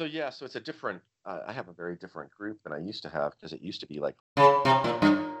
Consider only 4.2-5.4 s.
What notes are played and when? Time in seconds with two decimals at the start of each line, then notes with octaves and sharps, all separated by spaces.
4.37 C#3
4.65 C3
4.84 A#2
5.02 G2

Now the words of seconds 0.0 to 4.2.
yeah, so it's a different. Uh, I have a very different group than I used to have because it used to be like